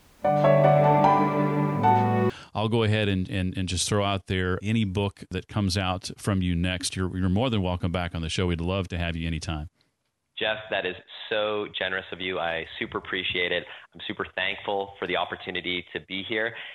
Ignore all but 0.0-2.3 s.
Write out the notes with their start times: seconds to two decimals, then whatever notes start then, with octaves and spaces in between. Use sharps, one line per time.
0.24 D3 G3 D4 D5 F#5
0.44 C#5 E5
0.64 D5 F#5
0.84 F#5 A5
1.04 G5 B5
1.83 A2 G3 B3 F#4 F#5 A5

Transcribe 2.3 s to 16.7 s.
I'll go ahead and, and, and just throw out there any book that comes out from you next. You're, you're more than welcome back on the show. We'd love to have you anytime. Jeff, that is so generous of you. I super appreciate it. I'm super thankful for the opportunity to be here,